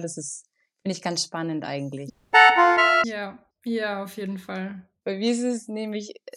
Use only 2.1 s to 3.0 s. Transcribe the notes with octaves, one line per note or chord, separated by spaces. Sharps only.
A4 F#5 A5 A#5
F4
E5 F6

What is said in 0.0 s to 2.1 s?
Das ist, finde ich, ganz spannend eigentlich.